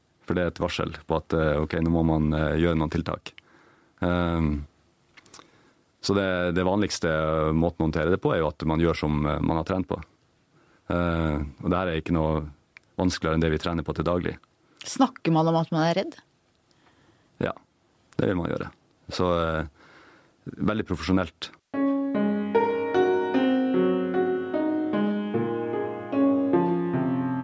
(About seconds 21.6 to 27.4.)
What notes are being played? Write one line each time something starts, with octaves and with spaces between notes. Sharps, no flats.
C#4
G#3
A#4
F#4
C4
F#3
F#4
D#4
G#3
A#2
G#4
C#4
F3
C3